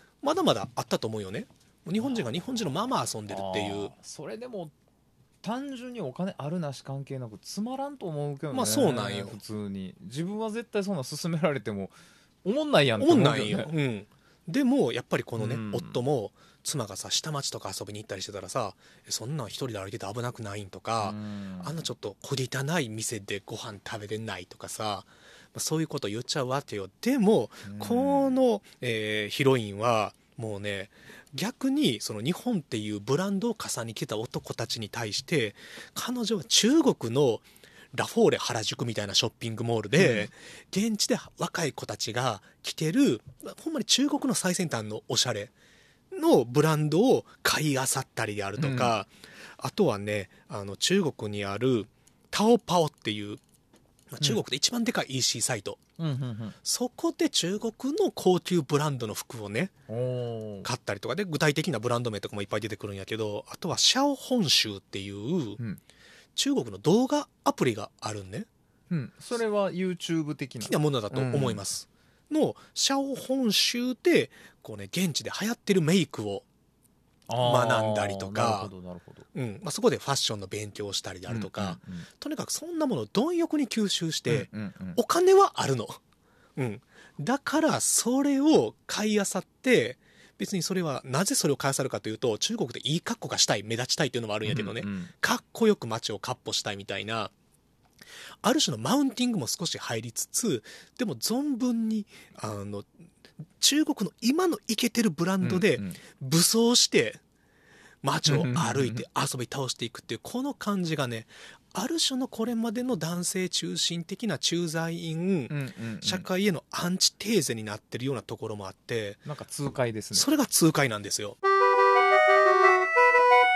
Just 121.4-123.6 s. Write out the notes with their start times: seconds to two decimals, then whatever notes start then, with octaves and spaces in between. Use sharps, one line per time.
121.44 G4
121.61 B4
121.77 G4
121.95 F#5
122.11 D#5
122.28 G4
122.45 F#4
122.63 E5
122.80 E5
122.96 B4
123.14 B4
123.31 F#5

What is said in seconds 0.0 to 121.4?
まだまだあったと思うよね。日本人が日本人のまま遊んでるっていう。それでも単純にお金あるなし関係なくつまらんと思うけどねまあそうなんよ。普通に。自分は絶対そんな勧められても思んないやんって思思うけどね。んないよ、うん、でもやっぱりこのね、うん。夫も妻がさ下町とか遊びに行ったりしてたらさえそんなん一人で歩いてて危なくないん？とか、うんあんなちょっと小汚い店でご飯食べれない？とかさ、まあそういうこと言っちゃうわけよ。でも、うん。この、えーヒロインはもうね逆にその日本っていうブランドを重ねてた男たちに対して彼女は中国のラフォーレ原宿みたいなショッピングモールで、現地で若い子たちが着てるほんまに中国の最先端のおしゃれのブランドを買い漁ったりであるとか、あとはねあの中国にあるタオパオっていう、まあ中国で一番でかい EC サイト、そこで中国の高級ブランドの服をね買ったりとか。で具体的なブランド名とかもいっぱい出てくるんやけどあとはシャオ本州っていううん中国の動画アプリがあるんね。うん。それは YouTube 的な。なものだと思います、のシャオ本州でこうね現地で流行ってるメイクを学んだりとか。なるほどなるほど。うん。まあ、そこでファッションの勉強をしたりであるとか、うんうん。とにかくそんなものを貪欲に吸収して、うんうんうん。お金はあるの。うん。だから、それを買い漁って、別にそれは、なぜそれを買い漁るかというと、中国でいい格好がしたい、目立ちたいっていうのもあるんやけどね、うんうんかっこよく街をかっ歩したいみたいな、ある種のマウンティングも少し入りつつ、でも存分に、あの、中国の今のイケてるブランドで武装して、街を歩いて遊び倒していくっていう、この感じがね、ある種のこれまでの男性中心的な駐在員、うんうんうん社会へのアンチテーゼになってるようなところもあって、なんか痛快ですねそれが痛快なんですよ。